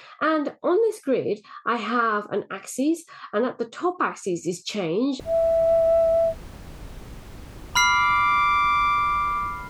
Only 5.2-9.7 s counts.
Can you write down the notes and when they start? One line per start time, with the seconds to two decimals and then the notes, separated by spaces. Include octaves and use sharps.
5.26 E5
7.75 B5 D6 F6 C7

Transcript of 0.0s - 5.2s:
And on this grid, I have an axis, and at the top axis is change,